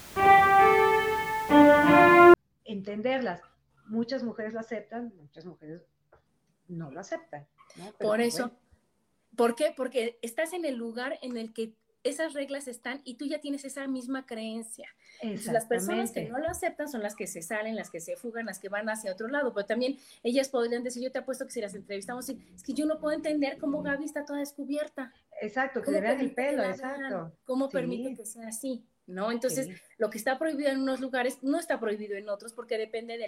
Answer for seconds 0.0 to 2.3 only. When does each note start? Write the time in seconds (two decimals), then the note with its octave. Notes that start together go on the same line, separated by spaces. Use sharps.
0.19 G4
0.58 A4
1.49 D4
1.86 F4